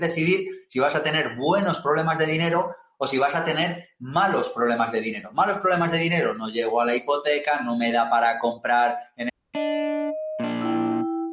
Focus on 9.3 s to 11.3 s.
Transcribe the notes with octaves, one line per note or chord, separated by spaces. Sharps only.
D4 D#5
A#2 D4
E4 G5